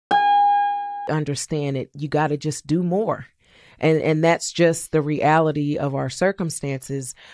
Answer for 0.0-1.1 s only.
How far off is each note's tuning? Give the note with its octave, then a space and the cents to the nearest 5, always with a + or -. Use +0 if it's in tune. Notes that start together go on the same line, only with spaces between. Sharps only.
G#5 -35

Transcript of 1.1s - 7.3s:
understand it. You got to just do more. And and that's just the reality of our circumstances